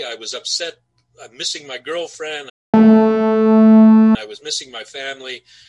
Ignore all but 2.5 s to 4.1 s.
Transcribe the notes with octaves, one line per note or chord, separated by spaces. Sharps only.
A3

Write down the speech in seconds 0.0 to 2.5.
I was upset. I'm missing my girlfriend.